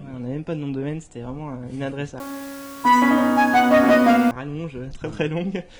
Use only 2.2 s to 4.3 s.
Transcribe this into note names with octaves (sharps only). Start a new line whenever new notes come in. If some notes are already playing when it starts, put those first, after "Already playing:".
Already playing: C#4
B3 B5
C#4
D#4
C#4
G#5
B3 F#5
C#4 D#5
A#3
B3 D#5
A#3 F5